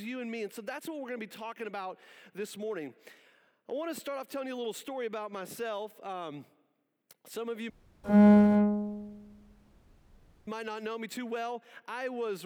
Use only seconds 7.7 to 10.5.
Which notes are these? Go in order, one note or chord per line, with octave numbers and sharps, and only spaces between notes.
G#3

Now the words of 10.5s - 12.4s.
might not know me too well. I was